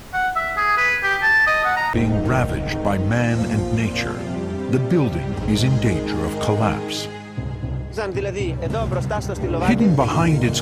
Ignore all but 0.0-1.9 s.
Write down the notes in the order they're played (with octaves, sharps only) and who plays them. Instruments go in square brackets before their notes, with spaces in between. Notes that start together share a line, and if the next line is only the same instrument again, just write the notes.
[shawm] F#5
E5
G#4
B4
G4
A5
D#5
F#5
A#5